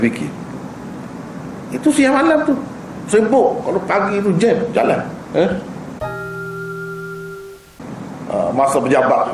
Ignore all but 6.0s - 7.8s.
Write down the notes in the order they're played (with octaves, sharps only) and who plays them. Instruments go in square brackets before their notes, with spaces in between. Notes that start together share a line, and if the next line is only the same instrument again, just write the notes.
[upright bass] B2 E3 [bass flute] G4 [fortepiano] D#5 G#5 [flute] F6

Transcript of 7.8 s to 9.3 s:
uh, masa pejabat